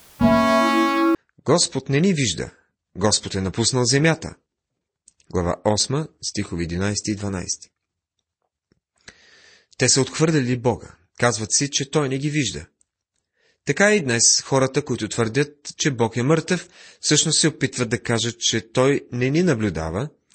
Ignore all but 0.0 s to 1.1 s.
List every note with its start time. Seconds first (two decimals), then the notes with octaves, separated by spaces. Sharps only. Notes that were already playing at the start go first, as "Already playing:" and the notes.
0.21 A#3 C#4 E5 B5
0.61 E4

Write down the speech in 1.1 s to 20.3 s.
Господ не ни вижда, Господ е напуснал земята. Глава 8, стихови 11 и 12. Те са отхвърляли Бога. Казват си, че той не ги вижда. Така и днес хората, които твърдят, че Бог е мъртъв, всъщност се опитват да кажат, че Той не ни наблюдава,